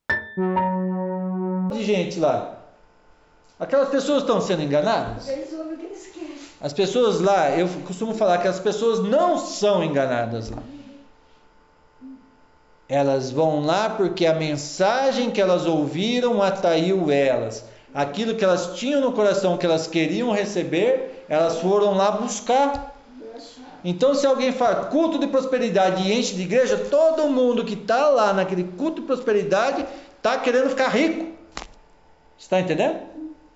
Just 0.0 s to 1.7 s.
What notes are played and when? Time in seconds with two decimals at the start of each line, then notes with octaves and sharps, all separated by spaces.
0.10 A6
0.37 F#3
0.56 A#5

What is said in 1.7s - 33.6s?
de gente lá? Aquelas pessoas estão sendo enganadas? O que. As pessoas lá, eu costumo falar que as pessoas não são enganadas lá. Elas vão lá porque a mensagem que elas ouviram atraiu elas. Aquilo que elas tinham no coração que elas queriam receber, elas foram lá buscar. Então, se alguém fala culto de prosperidade e enche de igreja, todo mundo que está lá naquele culto de prosperidade está querendo ficar rico. Está entendendo?